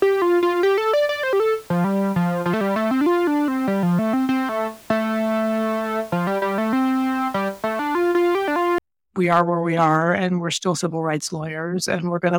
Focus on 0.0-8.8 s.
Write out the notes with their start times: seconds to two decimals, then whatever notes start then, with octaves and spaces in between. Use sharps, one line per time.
0.02 G4
0.22 F4
0.43 F4
0.63 G4
0.78 A4
0.93 D5
1.09 D5
1.23 C5
1.33 G4
1.40 A4
1.70 F3
1.84 G3
2.16 F3
2.46 F3
2.53 A3
2.61 G3
2.76 A3
2.91 C4
3.01 D4
3.06 F4
3.27 D4
3.48 C4
3.68 G3
3.83 F3
3.99 A3
4.13 C4
4.29 C4
4.49 A3
4.90 A3
6.12 F3
6.27 G3
6.42 G3
6.58 A3
6.73 C4
7.34 G3
7.64 A3
7.79 D4
7.95 F4
8.15 F4
8.35 G4
8.48 D4
8.56 F4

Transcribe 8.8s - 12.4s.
we are where we are and we're still civil rights lawyers and we're going to